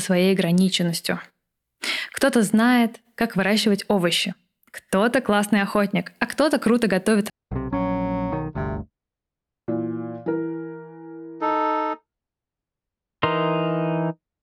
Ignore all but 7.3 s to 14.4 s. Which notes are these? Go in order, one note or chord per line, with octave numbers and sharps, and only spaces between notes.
B1 C3
A#1 F#3 C#4
B1 D#3
G1 D2 C3
A#2 E3
E3 A#4
D#4 A4
E3 D#4 A#4 C6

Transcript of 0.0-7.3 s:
своей ограниченностью. Кто-то знает, как выращивать овощи— кто-то классный охотник, а кто-то круто готовит